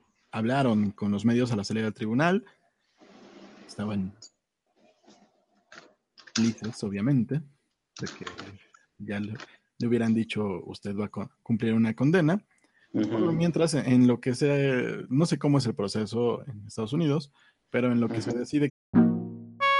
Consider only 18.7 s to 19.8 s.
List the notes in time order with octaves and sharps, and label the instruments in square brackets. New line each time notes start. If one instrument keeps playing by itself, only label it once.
[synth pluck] A2 F3 A#3 D#4 F#4
[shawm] C#5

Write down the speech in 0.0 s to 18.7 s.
hablaron con los medios a la salida del tribunal. Estaban felices, obviamente, de que ya le, le hubieran dicho usted va a cumplir una condena mientras en lo que se, no sé cómo es el proceso en Estados Unidos, pero en lo que se decide